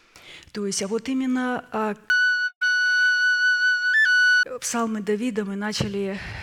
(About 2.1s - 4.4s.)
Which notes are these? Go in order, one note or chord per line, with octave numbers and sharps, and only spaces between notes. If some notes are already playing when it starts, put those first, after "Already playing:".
Already playing: F#6
F#6
A6
F#6